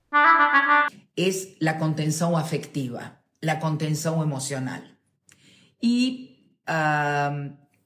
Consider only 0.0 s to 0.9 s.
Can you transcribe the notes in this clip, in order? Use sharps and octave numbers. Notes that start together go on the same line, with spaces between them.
D4
E4
D4
C#4
D4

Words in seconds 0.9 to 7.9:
es la contención afectiva, la contención emocional. Y uh,